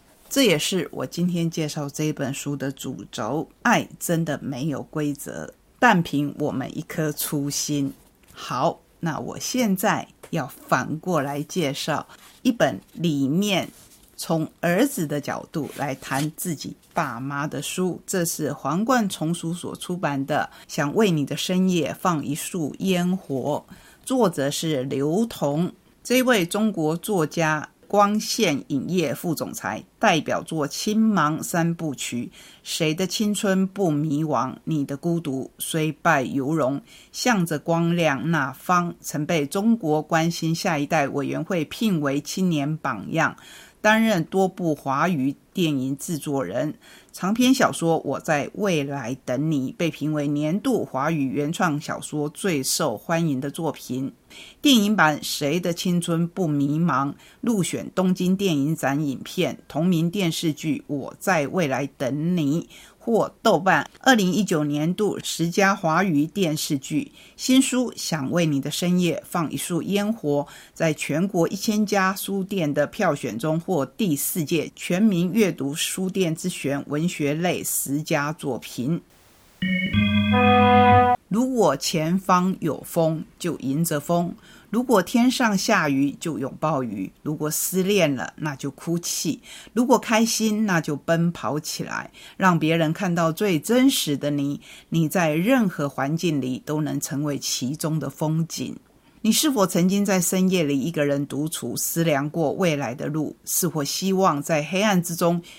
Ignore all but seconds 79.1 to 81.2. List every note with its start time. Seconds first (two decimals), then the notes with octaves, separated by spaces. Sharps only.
79.62 F#3
79.93 G2 G#3
80.34 B3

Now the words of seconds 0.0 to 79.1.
这也是我今天介绍这本书的主轴。爱真的没有规则，但凭我们一颗初心。好，那我现在要反过来介绍。一本里面从儿子的角度来谈自己爸妈的书，这是皇冠丛书所出版的《想为你的深夜放一束烟火》，作者是刘同，这位中国作家。光线影业副总裁，代表作《青芒三部曲》，谁的青春不迷茫？你的孤独虽败犹荣，向着光亮那方，曾被中国关心下一代委员会聘为青年榜样。担任多部华语电影制作人，长篇小说《我在未来等你》被评为年度华语原创小说最受欢迎的作品。电影版《谁的青春不迷茫》入选东京电影展影片，同名电视剧《我在未来等你》。获豆瓣二零一九年度十佳华语电视剧。新书《想为你的深夜放一束烟火》在全国一千家书店的票选中获第四届全民阅读书店之选文学类十佳作品。